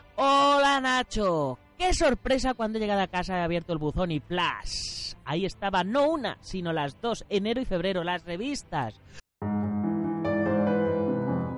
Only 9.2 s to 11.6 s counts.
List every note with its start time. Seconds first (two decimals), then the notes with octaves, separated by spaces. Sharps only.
9.42 G#2
9.63 G#2
9.84 E3
10.04 E3
10.25 G#2 D5
10.46 G#2 C5
10.67 E3 B4
10.86 G#2
11.08 C3
11.28 F2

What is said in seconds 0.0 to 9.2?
hola Nacho, qué sorpresa cuando he llegado a casa he abierto el buzón y ¡plas! Ahí estaba no una, sino las dos, enero y febrero, las revistas.